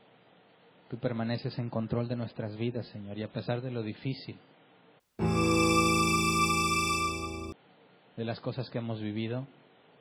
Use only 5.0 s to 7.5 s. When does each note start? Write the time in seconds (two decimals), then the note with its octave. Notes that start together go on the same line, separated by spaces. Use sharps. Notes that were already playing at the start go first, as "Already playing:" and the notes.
5.19 A1 E2 D6 E7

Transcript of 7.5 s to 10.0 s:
de las cosas que hemos vivido,